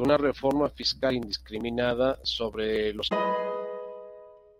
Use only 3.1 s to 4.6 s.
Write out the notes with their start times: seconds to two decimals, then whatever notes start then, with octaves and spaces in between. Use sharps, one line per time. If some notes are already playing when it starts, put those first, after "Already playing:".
3.11 G#4 B4 D#5 B5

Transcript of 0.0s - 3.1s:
una reforma fiscal indiscriminada sobre los